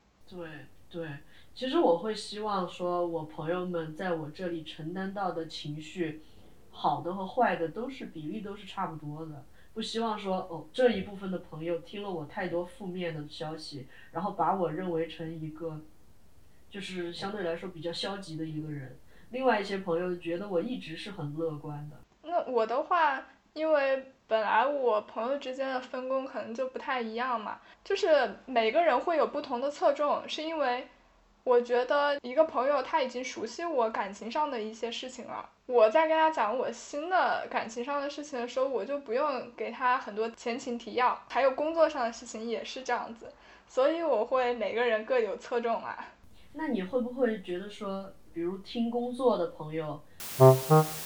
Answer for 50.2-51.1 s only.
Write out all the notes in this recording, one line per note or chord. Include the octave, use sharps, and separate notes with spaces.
C3
D#3